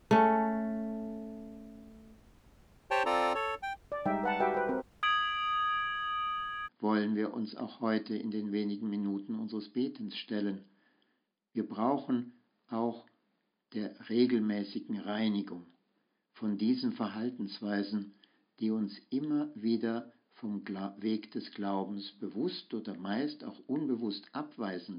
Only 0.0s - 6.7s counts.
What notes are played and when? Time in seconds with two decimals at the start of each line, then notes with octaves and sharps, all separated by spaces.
0.11 A3 C#4
2.91 G4 C5 C#5 G5 A5
3.06 C4 F4 A4 D5 A#5
3.35 A4 C#5
3.63 G5
3.92 D5
4.06 G3 G#3 D#4 E5 G5
4.23 B4 F#5 A5
4.40 F#4 G4 B4 E5 G5
4.54 B4 C5 G5
4.67 C4 A#4
5.03 D#6 G#6 D7 F#7